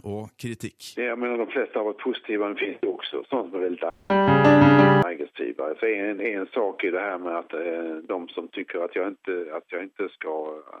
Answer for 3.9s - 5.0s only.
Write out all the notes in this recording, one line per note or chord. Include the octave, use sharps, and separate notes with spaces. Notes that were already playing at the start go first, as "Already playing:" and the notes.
G3
C#3
D4
C#3
G3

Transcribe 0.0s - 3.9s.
og kritikk. Jeg mener De fleste har vært positive, men det finnes også sånne som er veldig